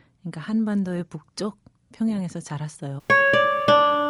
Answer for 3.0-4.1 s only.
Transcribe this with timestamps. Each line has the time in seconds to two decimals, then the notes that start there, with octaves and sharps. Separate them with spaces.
3.10 C#5
3.33 D5
3.68 D4